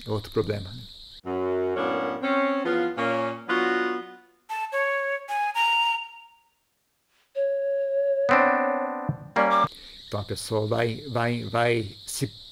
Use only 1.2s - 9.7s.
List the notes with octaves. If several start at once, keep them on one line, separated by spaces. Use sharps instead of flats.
F#2
F#2 A2 A#3 B3 C#4 D4
C4 C#4
E2 F3 B3 F4
A#2 A#3 C#4
F#3 B3 D4 F4 F#4
A5
C#5
G#5
A#5
C#5
B3 C4 D4
G3 A#3 C#4 D5
D6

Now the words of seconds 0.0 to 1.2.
é outro problema. Né?